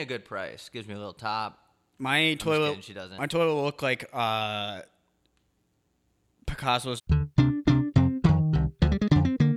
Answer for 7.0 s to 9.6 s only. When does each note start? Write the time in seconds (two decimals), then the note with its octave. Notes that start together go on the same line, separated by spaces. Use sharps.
7.09 D#2 D3
7.38 D2 C3 D4
7.67 D2 C3 D4
7.96 F2 C3 C4
8.24 F2 D3 D#3
8.53 C2 C3
8.82 D2 D3 F3
8.92 G3
9.01 G#3
9.11 F2 D3 D4
9.25 C4
9.40 D3 A#3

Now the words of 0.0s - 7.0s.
a good price, gives me a little top. My kidding, toilet, she doesn't. My toilet will look like uh, Picasso's